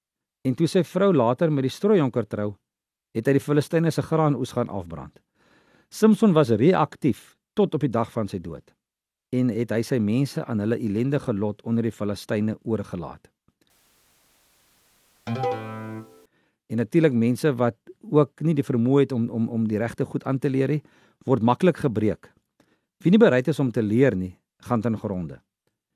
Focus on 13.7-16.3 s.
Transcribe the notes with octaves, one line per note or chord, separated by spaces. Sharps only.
A#2
C3
B3
A2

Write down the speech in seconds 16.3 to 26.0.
en natuurlik mense wat ook nie die vermoë het om om om die regte goed aan te leer nie, word maklik gebreek. Wie nie bereid is om te leer nie, gaan ten gronde.